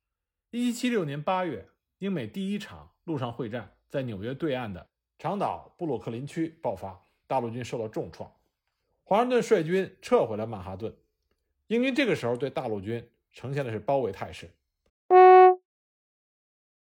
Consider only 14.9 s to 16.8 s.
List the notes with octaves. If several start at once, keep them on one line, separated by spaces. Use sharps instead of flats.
F#4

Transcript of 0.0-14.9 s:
1776年8月。英美第一场陆上会战在纽约对岸的长岛布鲁克林区爆发，大陆军受到重创。华盛顿率军撤回了曼哈顿。英军这个时候对大陆军呈现的是包围态势。